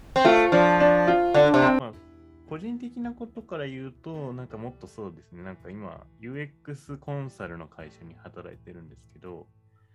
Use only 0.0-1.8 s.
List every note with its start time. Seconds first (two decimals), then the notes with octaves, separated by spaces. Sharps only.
0.16 C4
0.25 A3 F4
0.52 F3 D4
0.80 D4
1.08 F4
1.34 D3 D4
1.54 C3
1.62 C4